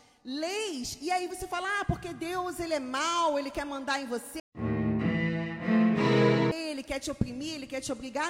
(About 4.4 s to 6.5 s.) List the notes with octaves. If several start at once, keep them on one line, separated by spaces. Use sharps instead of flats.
D#2 A2
E3
E3 F3 A3
C3 D#3 E3 G#3 E4 A#4